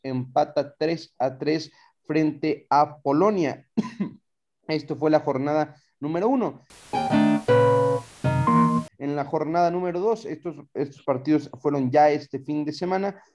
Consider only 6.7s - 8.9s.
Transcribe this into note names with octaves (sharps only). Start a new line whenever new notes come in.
D#2 G5 G#5
D#3 A3 D4
A#2 C#3 B4
F#2 C3 D#3
E3 A#3 C6